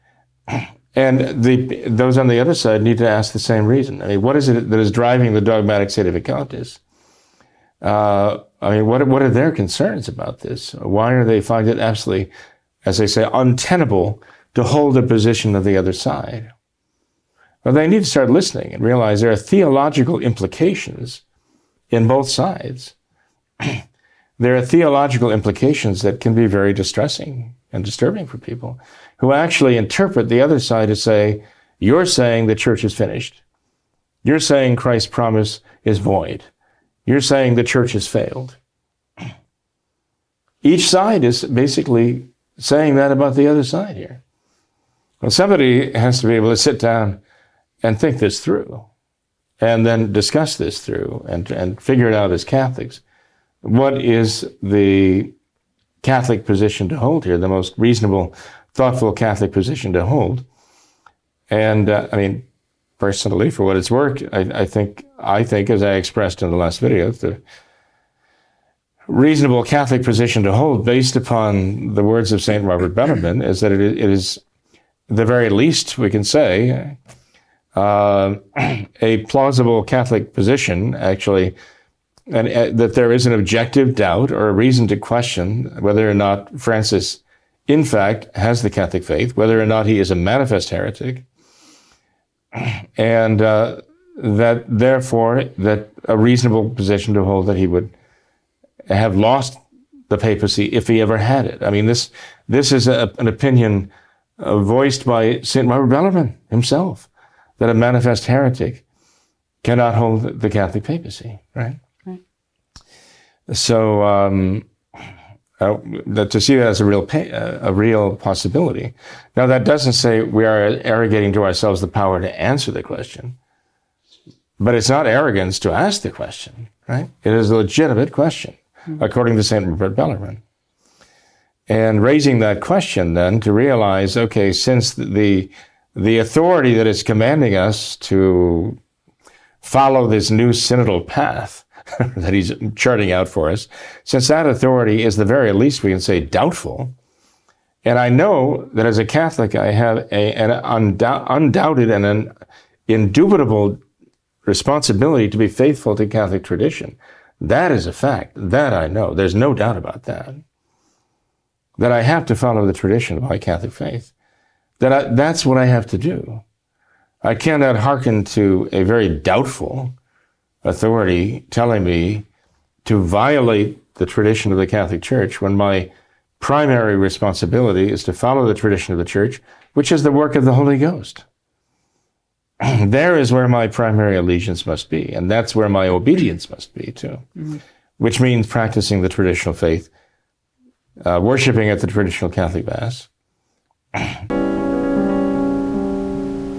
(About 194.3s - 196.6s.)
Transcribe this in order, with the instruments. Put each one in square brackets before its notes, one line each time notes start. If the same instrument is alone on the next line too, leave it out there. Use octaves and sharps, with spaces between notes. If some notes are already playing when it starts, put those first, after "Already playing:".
Already playing: [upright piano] C#3 G3 B3 C#4 E4
C#3 C#4
B3
C#4
G3
C#4
C#3 C#4
G3
C#3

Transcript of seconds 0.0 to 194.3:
And the, those on the other side need to ask the same reason. I mean, what is it that is driving the dogmatic state sedevacantists? Uh, I mean, what, what are their concerns about this? Why are they finding it absolutely, as they say, untenable to hold the position of the other side? Well, they need to start listening and realize there are theological implications in both sides. there are theological implications that can be very distressing and disturbing for people who actually interpret the other side to say, you're saying the church is finished. You're saying Christ's promise is void. You're saying the church has failed. Each side is basically saying that about the other side here. Well, somebody has to be able to sit down and think this through and then discuss this through and, and figure it out as Catholics what is the Catholic position to hold here, the most reasonable, thoughtful Catholic position to hold. And uh, I mean, personally, for what it's worth, I, I, think I think, as I expressed in the last video, the reasonable Catholic position to hold, based upon the words of Saint Robert Bellarmine, is that it is the very least we can say uh, a plausible Catholic position, actually, and uh, that there is an objective doubt or a reason to question whether or not Francis, in fact, has the Catholic faith, whether or not he is a manifest heretic, and uh, that therefore that a reasonable position to hold that he would have lost the papacy if he ever had it. I mean, this this is a, an opinion uh, voiced by Saint Robert Bellarmine himself that a manifest heretic cannot hold the Catholic papacy, right? right. So um, uh, to see that as a real pay, uh, a real possibility. Now that doesn't say we are arrogating to ourselves the power to answer the question, but it's not arrogance to ask the question, right? It is a legitimate question, according to Saint Robert Bellarmine. And raising that question then to realize, okay, since the the authority that is commanding us to follow this new synodal path that he's charting out for us, since that authority is the very least we can say doubtful, and I know that as a Catholic I have a, an undou- undoubted and an indubitable responsibility to be faithful to Catholic tradition. That is a fact. That I know. There's no doubt about that. That I have to follow the tradition of my Catholic faith that I, that's what I have to do. I cannot hearken to a very doubtful authority telling me to violate the tradition of the Catholic Church when my primary responsibility is to follow the tradition of the Church, which is the work of the Holy Ghost. there is where my primary allegiance must be, and that's where my obedience must be too, mm-hmm. which means practicing the traditional faith, uh, worshiping at the traditional Catholic Mass,